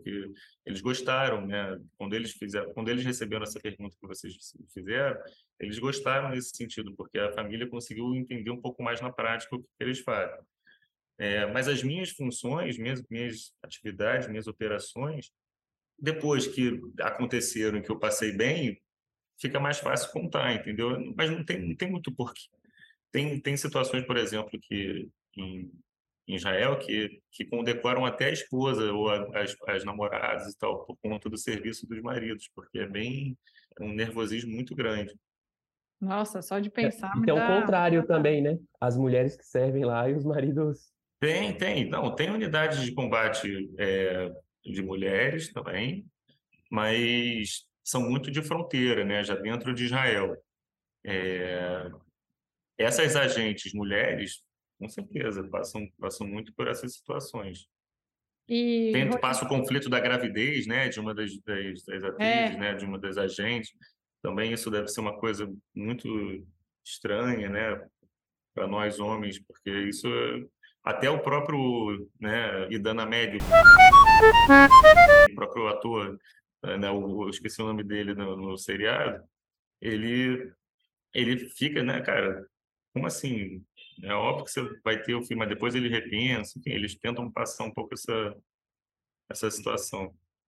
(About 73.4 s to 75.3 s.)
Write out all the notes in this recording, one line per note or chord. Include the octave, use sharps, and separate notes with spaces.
E5
F6
F#5
C#6
A5
A4
A#5
C#4
C6
D#5
F5
D5